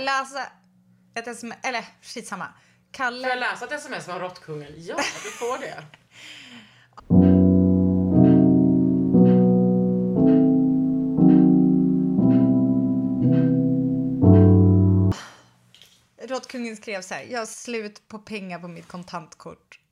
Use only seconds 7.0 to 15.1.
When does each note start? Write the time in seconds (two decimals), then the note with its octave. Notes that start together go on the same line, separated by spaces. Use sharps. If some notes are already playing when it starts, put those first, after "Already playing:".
7.10 F#2 F#3 B3 E4
8.11 C3 F#3 A3 D#4
9.13 B2 F#3 B3
10.15 D#3 A3 C4
11.17 D#3 F#3 C4
12.18 B2 G3 C4 E4
13.20 C3 E3 B3
14.22 G2 F#3 A3 E4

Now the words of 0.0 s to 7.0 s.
läsa ett sms? Eller skitsamma. Kalle. Får jag läsa ett sms från Råttkungen? Ja, du får det.